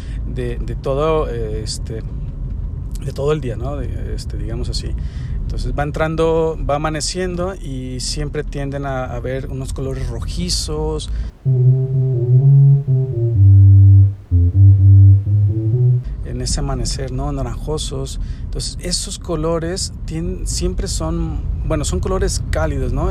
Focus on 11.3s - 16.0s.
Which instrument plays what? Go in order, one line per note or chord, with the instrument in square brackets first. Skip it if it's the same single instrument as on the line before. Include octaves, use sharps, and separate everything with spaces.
[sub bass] C3
B2
C3
C3
A#2
B2
C3
C#3
C3
A#2
G2
F2
G2
G2
G#2
A2
B2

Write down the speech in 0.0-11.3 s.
de, de todo este de todo el día, ¿no? este, digamos así. Entonces va entrando, va amaneciendo y siempre tienden a, a ver unos colores rojizos